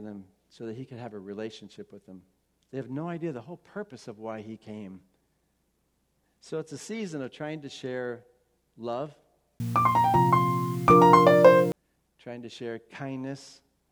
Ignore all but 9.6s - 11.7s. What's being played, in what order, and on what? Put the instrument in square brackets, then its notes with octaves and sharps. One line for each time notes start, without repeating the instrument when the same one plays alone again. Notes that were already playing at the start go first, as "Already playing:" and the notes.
Already playing: [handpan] A#2 F3 A#3
[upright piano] D6
C6
A#5
G5
[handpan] C3 F3 C4 F4 [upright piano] A#5
[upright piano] C6
[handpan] C3 F3 D4 F4 A#4 [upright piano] D6
[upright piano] A#5
C6
D5
C5